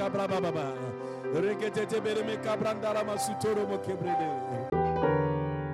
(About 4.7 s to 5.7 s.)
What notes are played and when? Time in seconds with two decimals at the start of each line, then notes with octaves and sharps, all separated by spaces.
4.72 E2 G4 B4
4.96 B4
5.02 D3 A#4 C#5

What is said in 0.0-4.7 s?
Reketete bereme kabrandara masutoro mo kebrede.